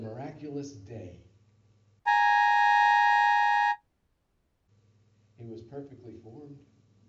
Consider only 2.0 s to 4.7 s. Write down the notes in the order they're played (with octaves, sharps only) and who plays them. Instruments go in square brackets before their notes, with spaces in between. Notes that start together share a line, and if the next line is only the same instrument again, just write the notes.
[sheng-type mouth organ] G#5 A#5